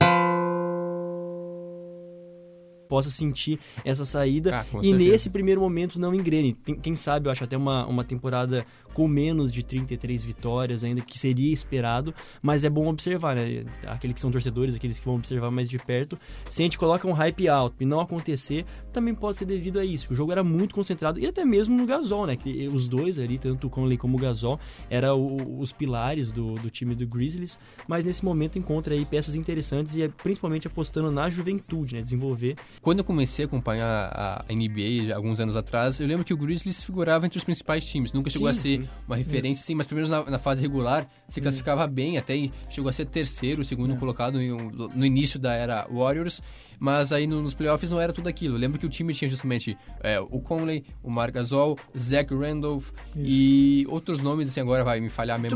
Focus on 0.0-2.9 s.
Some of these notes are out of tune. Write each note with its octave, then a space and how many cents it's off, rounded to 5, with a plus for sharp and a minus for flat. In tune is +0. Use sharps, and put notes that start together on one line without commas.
F3 +0 B4 +25